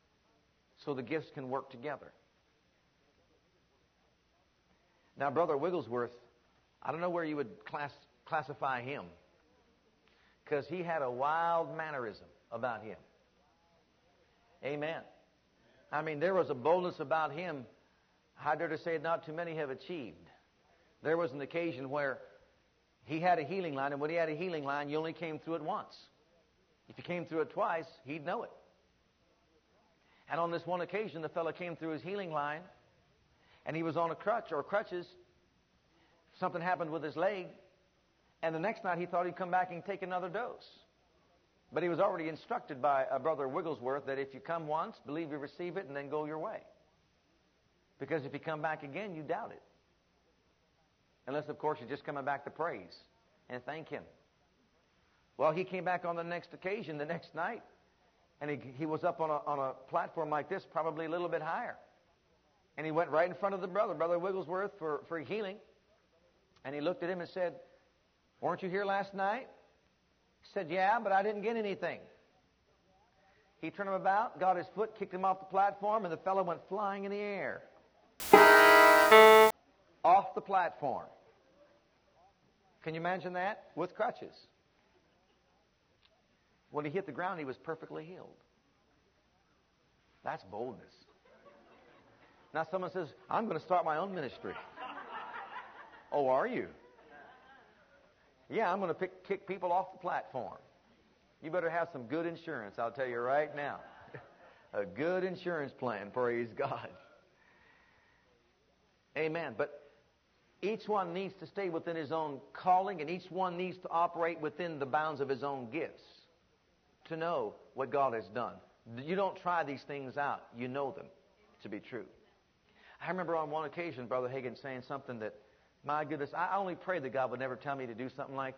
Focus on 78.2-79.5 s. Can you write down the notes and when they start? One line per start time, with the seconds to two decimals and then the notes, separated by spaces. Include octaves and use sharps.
78.33 D#3 D#4 E4 G#4
79.11 A3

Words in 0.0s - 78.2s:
So the gifts can work together. Now, Brother Wigglesworth, I don't know where you would class, classify him because he had a wild mannerism about him. Amen. I mean, there was a boldness about him, I dare to say not too many have achieved. There was an occasion where he had a healing line, and when he had a healing line, you only came through it once. If you came through it twice, he'd know it. And on this one occasion, the fellow came through his healing line, and he was on a crutch or crutches. Something happened with his leg, and the next night he thought he'd come back and take another dose. But he was already instructed by a brother Wigglesworth that if you come once, believe you receive it, and then go your way. Because if you come back again, you doubt it. Unless, of course, you're just coming back to praise and thank Him. Well, he came back on the next occasion, the next night, and he, he was up on a, on a platform like this, probably a little bit higher. And he went right in front of the brother, Brother Wigglesworth, for, for healing. And he looked at him and said, Weren't you here last night? He said, Yeah, but I didn't get anything. He turned him about, got his foot, kicked him off the platform, and the fellow went flying in the air.